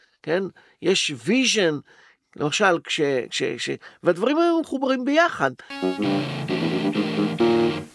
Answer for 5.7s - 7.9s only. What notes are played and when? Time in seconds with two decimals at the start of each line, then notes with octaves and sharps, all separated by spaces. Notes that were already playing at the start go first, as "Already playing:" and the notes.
Already playing: C#4
5.82 F#2
5.98 G#2
6.04 G2 C#3 E3 A3 C#4
6.49 F#2 E3 A3 D4 G4 A#4
6.61 E2
6.72 F#2
6.83 G2
6.95 G#2 E3 A3 D4 G4 A#4
7.17 G#2
7.40 F#2 A#2 D#3 F#3 A#3